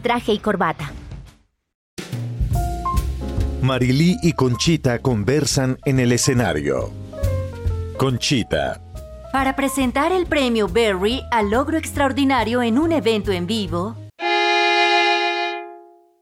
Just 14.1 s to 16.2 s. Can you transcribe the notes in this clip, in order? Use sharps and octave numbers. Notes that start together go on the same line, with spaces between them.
F4 G#4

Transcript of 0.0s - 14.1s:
traje y corbata. Marilí y Conchita conversan en el escenario. Conchita. Para presentar el premio Berry al logro extraordinario en un evento en vivo,